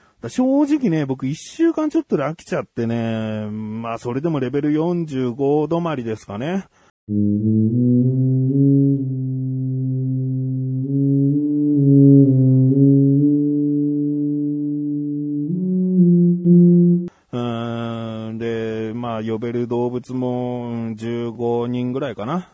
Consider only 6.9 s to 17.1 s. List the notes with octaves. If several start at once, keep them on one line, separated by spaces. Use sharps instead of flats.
G#2
A2
B2
C3
C#3
C3
C#3
D3
C#3
C3
C#3
D3
F#3
F3
F3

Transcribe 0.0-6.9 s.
正直ね、僕一週間ちょっとで飽きちゃってね、まあそれでもレベル45止まりですかね。